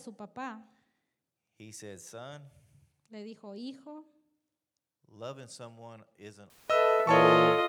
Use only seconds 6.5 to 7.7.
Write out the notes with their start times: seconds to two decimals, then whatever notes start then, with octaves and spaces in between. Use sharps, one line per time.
6.70 A4 B4 D#5 E5 E6
7.07 A#2 E3 F4 C#5 D#5 A5 C#6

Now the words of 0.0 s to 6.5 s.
su papá he said, son, le dijo, hijo, loving someone isn't